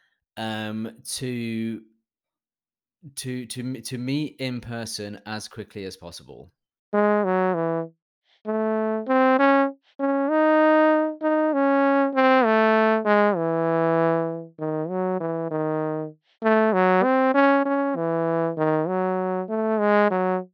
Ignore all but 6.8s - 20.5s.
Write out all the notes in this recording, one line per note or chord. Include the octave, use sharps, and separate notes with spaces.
G#3
F#3
E3
A3
C4
C#4
C#4
D#4
D#4
C#4
C4
A3
G#3
E3
D#3
F#3
E3
D#3
A3
F#3
C4
C#4
C#4
E3
D#3
F#3
A3
G#3
F#3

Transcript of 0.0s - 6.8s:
um, to to to to meet in person as quickly as possible.